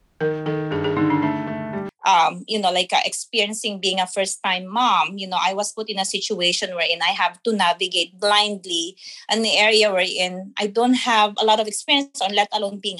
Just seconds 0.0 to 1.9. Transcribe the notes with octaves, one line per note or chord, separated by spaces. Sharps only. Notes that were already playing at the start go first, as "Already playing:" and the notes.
D#3 A#4
D#3 A4
G2 G#4
G#4
D3 D#4
D4
A3 D4
A3
G3